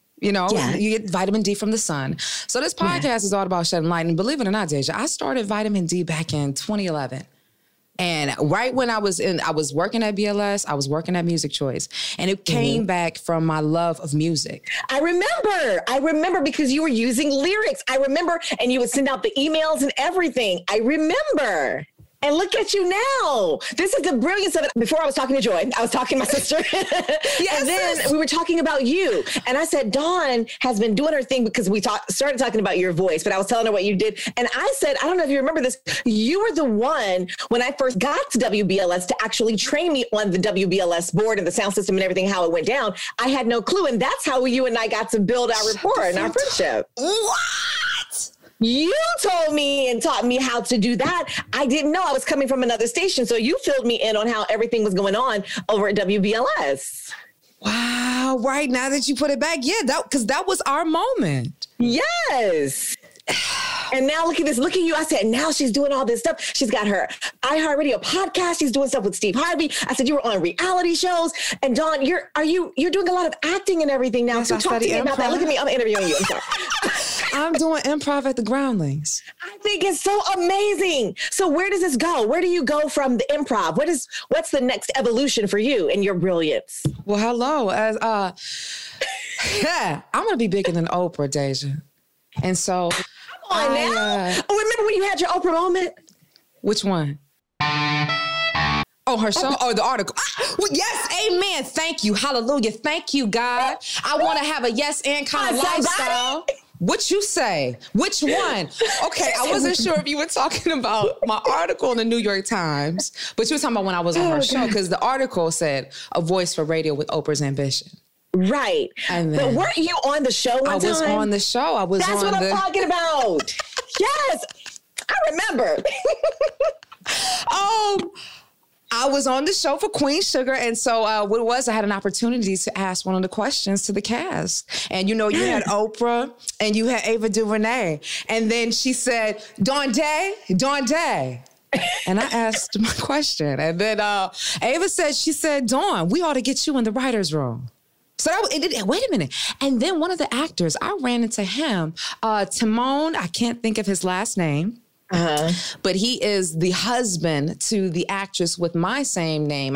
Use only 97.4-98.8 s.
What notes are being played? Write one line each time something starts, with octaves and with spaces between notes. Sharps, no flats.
D3
E5
D2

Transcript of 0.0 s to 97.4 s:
You know, yeah. you get vitamin D from the sun. So this podcast yeah. is all about shedding light. And believe it or not, Deja, I started vitamin D back in 2011. And right when I was in, I was working at BLS, I was working at Music Choice, and it came mm-hmm. back from my love of music. I remember, I remember because you were using lyrics. I remember, and you would send out the emails and everything. I remember. And look at you now. This is the brilliance of it. Before I was talking to Joy, I was talking to my sister. yes, and then we were talking about you. And I said, Dawn has been doing her thing because we talk, started talking about your voice, but I was telling her what you did. And I said, I don't know if you remember this. You were the one when I first got to WBLS to actually train me on the WBLS board and the sound system and everything, how it went down. I had no clue. And that's how you and I got to build our rapport and our friendship. What? You told me and taught me how to do that. I didn't know I was coming from another station. So you filled me in on how everything was going on over at WBLS. Wow. Right now that you put it back. Yeah, that because that was our moment. Yes. And now look at this. Look at you. I said, now she's doing all this stuff. She's got her iHeartRadio podcast. She's doing stuff with Steve Harvey. I said, you were on reality shows. And Dawn, you're are you you're doing a lot of acting and everything now. Yes, so I talk to me about that. Look at me. I'm interviewing you. I'm sorry. I'm doing improv at the Groundlings. I think it's so amazing. So where does this go? Where do you go from the improv? What is what's the next evolution for you and your brilliance? Well, hello. As uh yeah, I'm gonna be bigger than Oprah, Deja. And so Come on I, now. Uh, oh, remember when you had your Oprah moment? Which one?